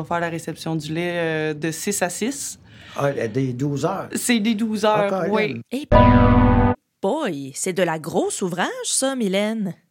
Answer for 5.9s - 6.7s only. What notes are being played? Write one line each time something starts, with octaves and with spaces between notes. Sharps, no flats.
D1 G2 A#2 B3 D5 D#5 B5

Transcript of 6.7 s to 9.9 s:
Boy, c'est de la grosse ouvrage, ça, Mylène.